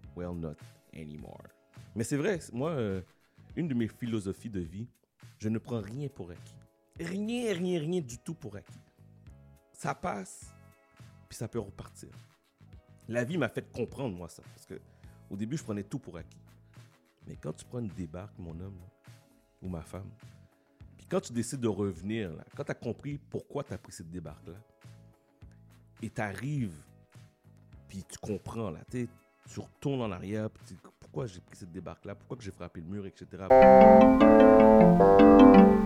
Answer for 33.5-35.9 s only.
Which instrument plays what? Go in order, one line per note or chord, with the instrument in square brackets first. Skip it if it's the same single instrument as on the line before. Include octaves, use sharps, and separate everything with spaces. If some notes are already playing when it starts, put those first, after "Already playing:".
Already playing: [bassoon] C3
[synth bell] G3
A3
C4
[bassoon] A2 [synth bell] A3 D4
[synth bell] C4
A3
F3
[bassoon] G2
[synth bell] A3 D4
C4
G3
A3